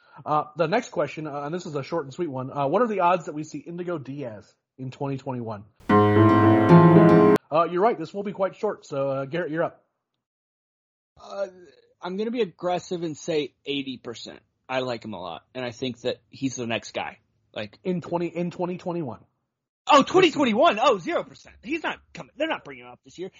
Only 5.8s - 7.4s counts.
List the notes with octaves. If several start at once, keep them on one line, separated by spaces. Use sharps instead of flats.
G#2 G#3
A2
C4
A2
E3 F3
G#3
C4